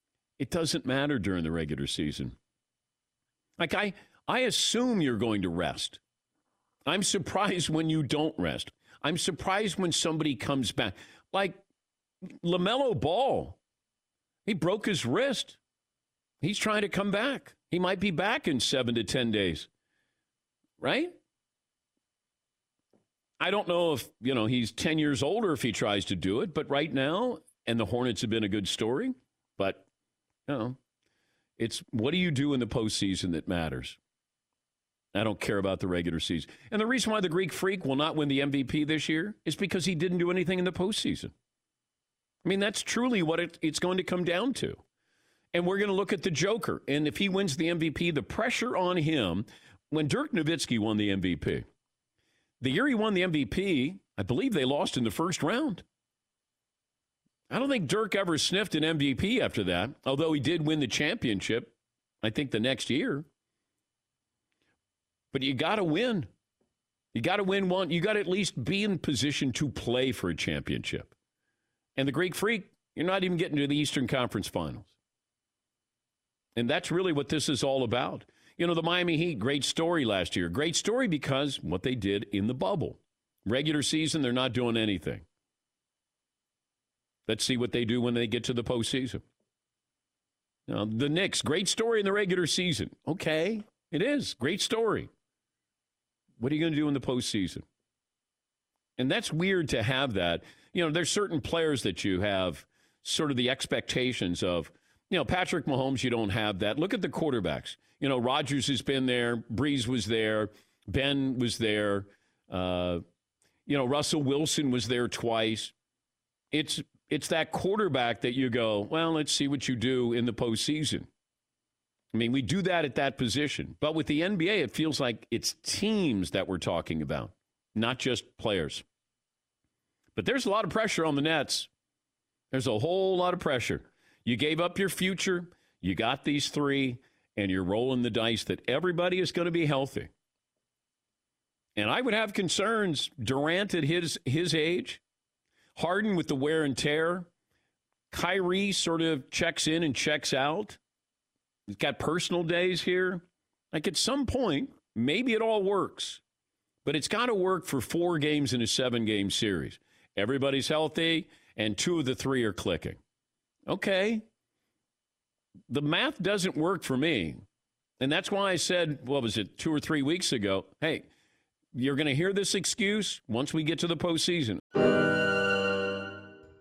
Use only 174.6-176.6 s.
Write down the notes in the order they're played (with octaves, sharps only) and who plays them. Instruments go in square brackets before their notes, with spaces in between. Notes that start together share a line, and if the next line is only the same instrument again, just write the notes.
[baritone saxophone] G2 [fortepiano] B2 D#3 G4 [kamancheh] F6 F#6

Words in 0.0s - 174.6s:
It doesn't matter during the regular season. Like, I, I assume you're going to rest. I'm surprised when you don't rest. I'm surprised when somebody comes back. Like LaMelo Ball, he broke his wrist. He's trying to come back. He might be back in seven to 10 days, right? I don't know if, you know, he's 10 years older if he tries to do it, but right now, and the Hornets have been a good story, but, you know, it's what do you do in the postseason that matters? I don't care about the regular season. And the reason why the Greek Freak will not win the MVP this year is because he didn't do anything in the postseason. I mean, that's truly what it, it's going to come down to. And we're going to look at the Joker. And if he wins the MVP, the pressure on him, when Dirk Nowitzki won the MVP, the year he won the MVP, I believe they lost in the first round. I don't think Dirk ever sniffed an MVP after that, although he did win the championship, I think the next year. But you got to win. You got to win one. You got to at least be in position to play for a championship. And the Greek Freak, you're not even getting to the Eastern Conference Finals. And that's really what this is all about. You know, the Miami Heat, great story last year. Great story because what they did in the bubble. Regular season, they're not doing anything. Let's see what they do when they get to the postseason. Now, the Knicks, great story in the regular season. Okay, it is. Great story. What are you going to do in the postseason? And that's weird to have that. You know, there's certain players that you have sort of the expectations of, you know, Patrick Mahomes, you don't have that. Look at the quarterbacks. You know, Rodgers has been there, Brees was there, Ben was there, uh, you know, Russell Wilson was there twice. It's it's that quarterback that you go, well, let's see what you do in the postseason. I mean, we do that at that position. But with the NBA, it feels like it's teams that we're talking about, not just players. But there's a lot of pressure on the Nets. There's a whole lot of pressure. You gave up your future, you got these three, and you're rolling the dice that everybody is going to be healthy. And I would have concerns. Durant at his his age, Harden with the wear and tear, Kyrie sort of checks in and checks out. He's got personal days here. Like at some point, maybe it all works, but it's got to work for four games in a seven game series. Everybody's healthy, and two of the three are clicking. Okay. The math doesn't work for me. And that's why I said, what was it, two or three weeks ago? Hey, you're going to hear this excuse once we get to the postseason.